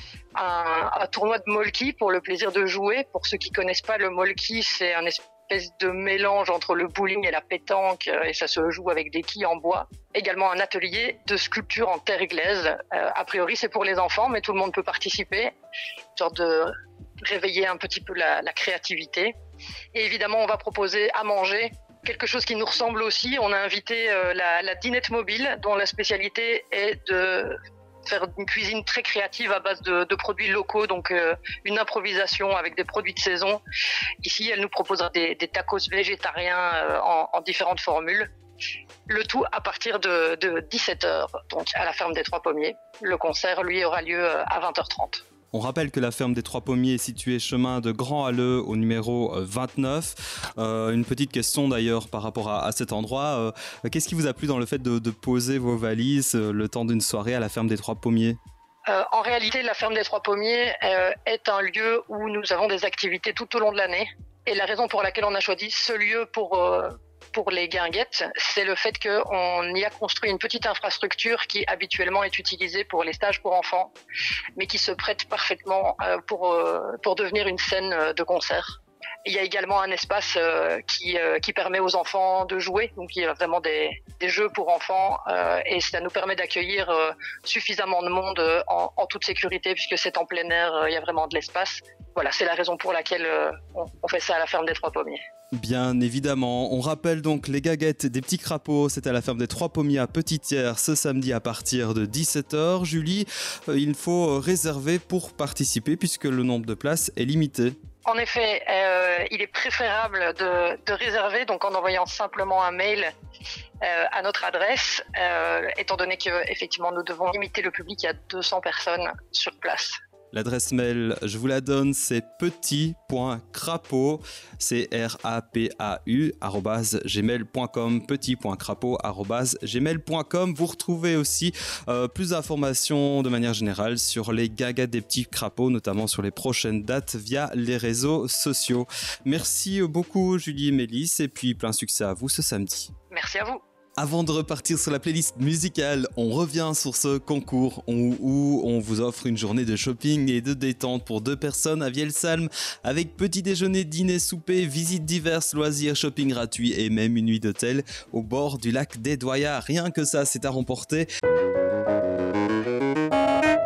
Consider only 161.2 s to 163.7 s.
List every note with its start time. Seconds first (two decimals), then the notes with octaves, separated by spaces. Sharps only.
161.23 E2 B4
161.39 F#2
161.55 F#2 C#5
161.71 G#2
161.86 G#2 D#5
162.02 F#2
162.18 F#2
162.33 G#2
162.48 A2
162.65 B2
162.80 C#3
162.95 D#3
163.11 C#4 D#5
163.23 C#4 E5
163.34 D#5
163.42 D#4 E5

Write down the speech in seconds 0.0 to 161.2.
un, un, tournoi de molki pour le plaisir de jouer. Pour ceux qui connaissent pas le molki, c'est un espèce de mélange entre le bowling et la pétanque euh, et ça se joue avec des quilles en bois. Également un atelier de sculpture en terre glaise. Euh, a priori, c'est pour les enfants, mais tout le monde peut participer. Sorte de réveiller un petit peu la, la créativité. Et évidemment, on va proposer à manger quelque chose qui nous ressemble aussi. On a invité euh, la, la dinette mobile, dont la spécialité est de faire une cuisine très créative à base de, produits locaux, donc euh, une improvisation avec des produits de saison. Ici, elle nous proposera des, tacos végétariens euh, en, en, différentes formules. Le tout à partir de, de 17h, donc à la ferme des Trois Pommiers. Le concert, lui, aura lieu euh, à 20h30. On rappelle que la ferme des Trois Pommiers est située chemin de Grand Halleux au numéro 29. Euh, une petite question d'ailleurs par rapport à, cet endroit. Euh, Qu'est-ce qui vous a plu dans le fait de, poser vos valises euh, le temps d'une soirée à la ferme des Trois Pommiers? Euh, en réalité, la ferme des Trois Pommiers euh, est un lieu où nous avons des activités tout au long de l'année. Et la raison pour laquelle on a choisi ce lieu pour, euh, pour les guinguettes, c'est le fait qu'on y a construit une petite infrastructure qui habituellement est utilisée pour les stages pour enfants, mais qui se prête parfaitement euh, pour, euh, pour devenir une scène de concert. Il y a également un espace euh, qui, euh, qui permet aux enfants de jouer. Donc il y a vraiment des, des jeux pour enfants euh, et ça nous permet d'accueillir suffisamment de monde en, en, toute sécurité puisque c'est en plein air, il y a vraiment de l'espace. Voilà, c'est la raison pour laquelle on, on, fait ça à la ferme des Trois Pommiers. Bien évidemment, on rappelle donc les gaguettes des petits crapauds, c'est à la ferme des Trois Pommiers à Petitière ce samedi à partir de 17h. Julie, il faut réserver pour participer puisque le nombre de places est limité. En effet, euh, il est préférable de, de, réserver donc en envoyant simplement un mail euh, à notre adresse, euh, étant donné que effectivement nous devons limiter le public à 200 personnes sur place. L'adresse mail, je vous la donne, c'est petit.crapaud, c r a p a u gmail.com, petit.crapaud gmail.com. Vous retrouvez aussi euh, plus d'informations de manière générale sur les gagas des petits crapauds, notamment sur les prochaines dates via les réseaux sociaux. Merci beaucoup Julie et Mélisse et puis plein succès à vous ce samedi. Merci à vous. Avant de repartir sur la playlist musicale, on revient sur ce concours où, on vous offre une journée de shopping et de détente pour deux personnes à Vielsalm avec petit déjeuner, dîner, souper, visites diverses, loisirs, shopping gratuit et même une nuit d'hôtel au bord du lac des Doyas. Rien que ça, c'est à remporter